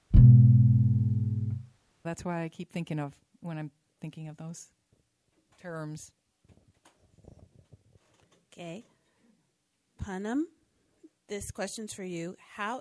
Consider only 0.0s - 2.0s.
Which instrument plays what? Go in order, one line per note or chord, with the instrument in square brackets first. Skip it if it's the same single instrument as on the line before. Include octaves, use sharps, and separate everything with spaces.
[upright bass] G#2 B2